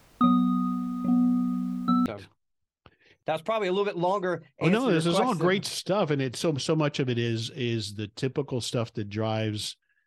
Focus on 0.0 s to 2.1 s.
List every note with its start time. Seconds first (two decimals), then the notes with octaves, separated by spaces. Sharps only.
0.21 F#3 B3 D#6
1.04 F#3 B3
1.88 F#3 B3 E6